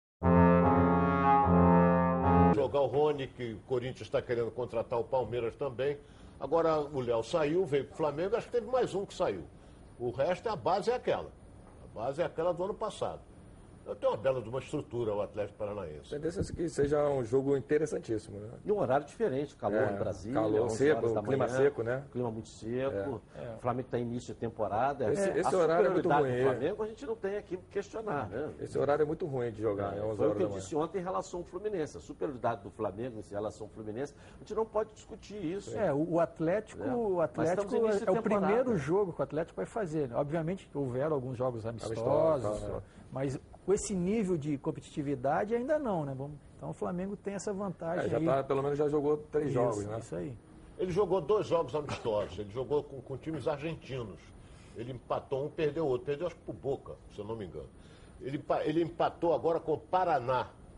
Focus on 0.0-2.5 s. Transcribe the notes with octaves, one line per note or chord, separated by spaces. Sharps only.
F2 C3
F2 C#3
F2 C3
F2 C#3